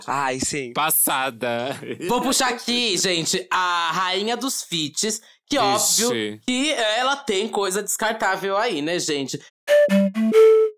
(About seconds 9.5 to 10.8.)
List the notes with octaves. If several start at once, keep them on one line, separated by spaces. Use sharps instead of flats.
D5
G3
A3
A4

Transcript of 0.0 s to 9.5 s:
Ai, sim. Passada. Vou puxar aqui, gente, a rainha dos feats. Que Ixi. óbvio que ela tem coisa descartável aí, né, gente?